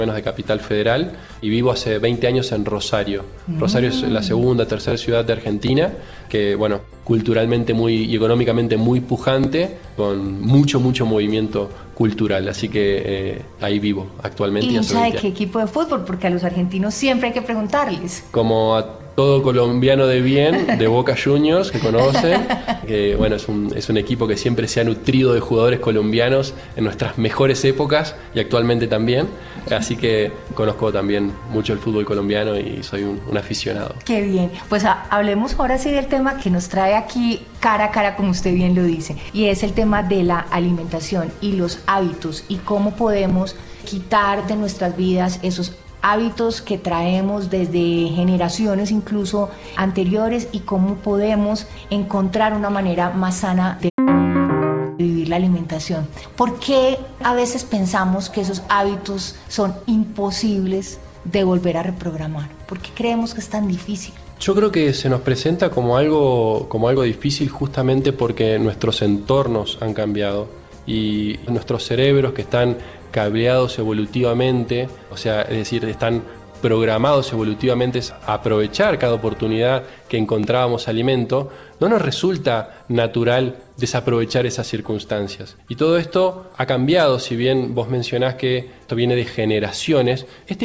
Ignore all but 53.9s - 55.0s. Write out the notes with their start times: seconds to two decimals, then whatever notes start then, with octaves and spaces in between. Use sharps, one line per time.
53.98 C4
54.08 F2 C#4
54.35 C#4
54.49 C3 D#3
54.62 D#4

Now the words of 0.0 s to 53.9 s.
menos de Capital Federal, y vivo hace 20 años en Rosario. Rosario es la segunda, tercera ciudad de Argentina, que, bueno, culturalmente muy y económicamente muy pujante, con mucho, mucho movimiento cultural. Así que eh, ahí vivo actualmente. ¿Y de qué equipo de fútbol? Porque a los argentinos siempre hay que preguntarles. Como a todo colombiano de bien, de Boca Juniors, que conocen, que bueno, es un, es un equipo que siempre se ha nutrido de jugadores colombianos en nuestras mejores épocas y actualmente también, así que conozco también mucho el fútbol colombiano y soy un, aficionado. Qué bien, pues hablemos ahora sí del tema que nos trae aquí cara a cara, como usted bien lo dice, y es el tema de la alimentación y los hábitos y cómo podemos quitar de nuestras vidas esos que traemos desde generaciones incluso anteriores y cómo podemos encontrar una manera más sana de